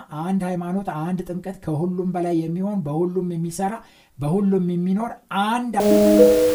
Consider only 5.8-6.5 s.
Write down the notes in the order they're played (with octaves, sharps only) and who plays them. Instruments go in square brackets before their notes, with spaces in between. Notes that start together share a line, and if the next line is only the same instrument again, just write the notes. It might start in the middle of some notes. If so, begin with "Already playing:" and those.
Already playing: [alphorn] G#3 [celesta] E5
[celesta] D#4
B4